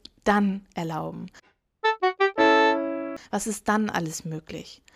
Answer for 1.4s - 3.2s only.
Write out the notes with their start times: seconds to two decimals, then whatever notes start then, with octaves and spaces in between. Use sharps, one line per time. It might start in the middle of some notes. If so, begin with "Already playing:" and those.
1.84 A4
2.03 F#4
2.20 G4
2.38 C#4 E4 A4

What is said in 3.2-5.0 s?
Was ist dann alles möglich?